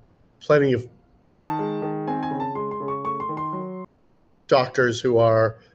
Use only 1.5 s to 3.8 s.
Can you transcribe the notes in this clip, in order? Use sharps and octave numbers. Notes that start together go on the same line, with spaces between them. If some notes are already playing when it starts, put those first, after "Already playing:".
Already playing: D#3 A5
G#3
D#3
C4 G#5
G#5
C#3
A5
G#3 C6
C6
C#3
C#6
A3 C#6
C6
D#3
C6
F#3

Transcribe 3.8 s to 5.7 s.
doctors who are